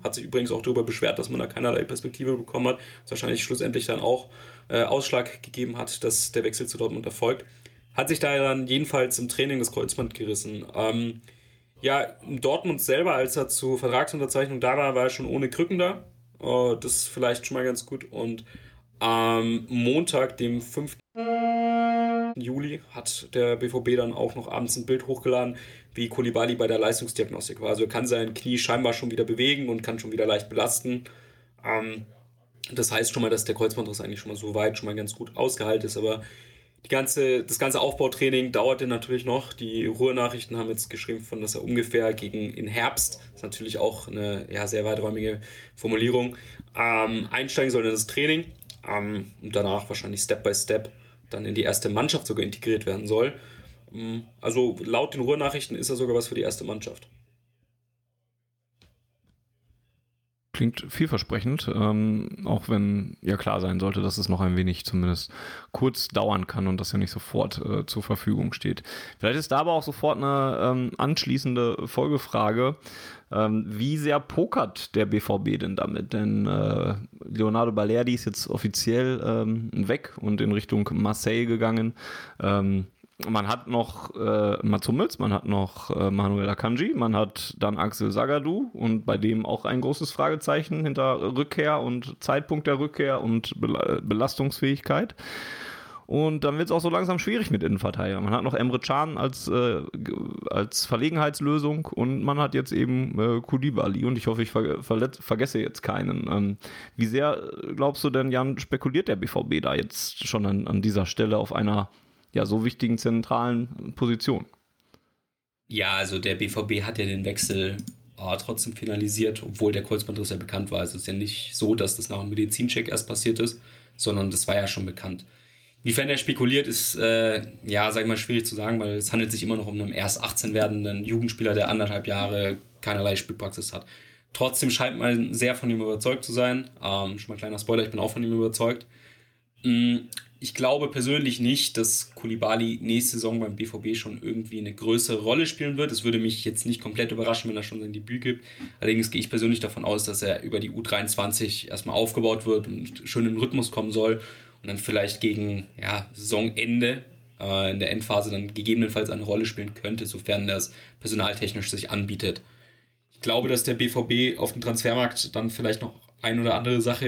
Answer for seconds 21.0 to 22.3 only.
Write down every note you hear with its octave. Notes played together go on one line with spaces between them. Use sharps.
A#3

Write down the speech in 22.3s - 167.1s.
Juli, hat der BVB dann auch noch abends ein Bild hochgeladen, wie Kulibali bei der Leistungsdiagnostik war. Also er kann sein Knie scheinbar schon wieder bewegen und kann schon wieder leicht belasten. Ähm, das heißt schon mal, dass der Kreuzbandriss eigentlich schon mal so weit schon mal ganz gut ausgehalten ist, aber die ganze, das ganze Aufbautraining dauerte natürlich noch. Die Ruhrnachrichten haben jetzt geschrieben, von dass er ungefähr gegen in Herbst, das ist natürlich auch eine ja, sehr weiträumige Formulierung, ähm, einsteigen soll in das Training ähm, und danach wahrscheinlich Step by Step dann in die erste Mannschaft sogar integriert werden soll. Ähm, also laut den Ruhrnachrichten ist er sogar was für die erste Mannschaft. Klingt vielversprechend, ähm, auch wenn ja klar sein sollte, dass es noch ein wenig zumindest kurz dauern kann und das ja nicht sofort äh, zur Verfügung steht. Vielleicht ist da aber auch sofort eine ähm, anschließende Folgefrage. Ähm, wie sehr pokert der BVB denn damit? Denn äh, Leonardo Balerdi ist jetzt offiziell ähm, weg und in Richtung Marseille gegangen. Ähm, man hat noch äh, Mats Hummels, man hat noch äh, Manuel Akanji, man hat dann Axel Sagadou und bei dem auch ein großes Fragezeichen hinter Rückkehr und Zeitpunkt der Rückkehr und Belastungsfähigkeit. Und dann wird es auch so langsam schwierig mit Innenverteidiger. Man hat noch Emre Can als, äh, als Verlegenheitslösung und man hat jetzt eben äh, Kudibali und ich hoffe, ich ver vergesse jetzt keinen. Ähm, wie sehr glaubst du denn, Jan, spekuliert der BVB da jetzt schon an, an dieser Stelle auf einer ja, so wichtigen zentralen Position. Ja, also der BVB hat ja den Wechsel oh, trotzdem finalisiert, obwohl der Kreuzbandriss ja bekannt war. Also es ist ja nicht so, dass das nach einem Medizincheck erst passiert ist, sondern das war ja schon bekannt. Wiefern er spekuliert, ist, äh, ja, sag ich mal, schwierig zu sagen, weil es handelt sich immer noch um einen erst 18 werdenden Jugendspieler, der anderthalb Jahre keinerlei Spielpraxis hat. Trotzdem scheint man sehr von ihm überzeugt zu sein. Ähm, schon mal kleiner Spoiler, ich bin auch von ihm überzeugt. Mm, ich glaube persönlich nicht, dass Kulibali nächste Saison beim BVB schon irgendwie eine größere Rolle spielen wird. Es würde mich jetzt nicht komplett überraschen, wenn er schon sein Debüt gibt. Allerdings gehe ich persönlich davon aus, dass er über die U23 erstmal aufgebaut wird und schön in Rhythmus kommen soll und dann vielleicht gegen ja, Saisonende äh, in der Endphase dann gegebenenfalls eine Rolle spielen könnte, sofern das personaltechnisch sich anbietet. Ich glaube, dass der BVB auf dem Transfermarkt dann vielleicht noch ein oder andere Sache